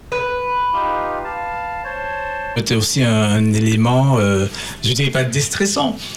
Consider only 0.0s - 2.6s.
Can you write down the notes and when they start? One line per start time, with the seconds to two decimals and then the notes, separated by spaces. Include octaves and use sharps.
0.12 B4
0.73 D#4 F4 G4
1.24 F5 A5
1.84 C5 C#5 A5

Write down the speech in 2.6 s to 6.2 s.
être aussi un, élément, euh, je dirais pas déstressant,